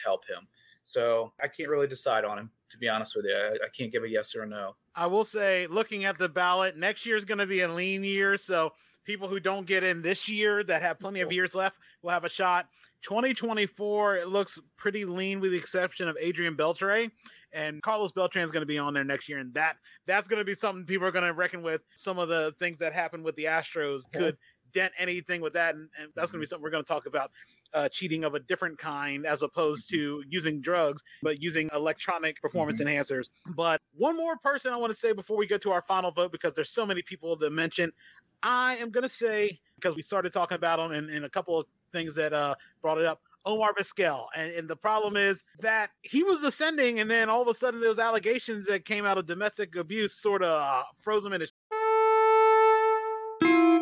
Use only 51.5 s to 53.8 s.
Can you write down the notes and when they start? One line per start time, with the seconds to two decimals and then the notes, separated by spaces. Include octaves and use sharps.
51.73 A4
53.42 E4 F4